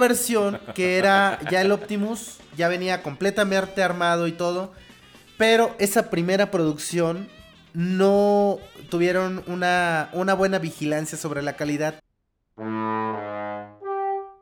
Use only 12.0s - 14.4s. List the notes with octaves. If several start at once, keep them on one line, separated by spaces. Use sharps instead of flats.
A2
G#2
G4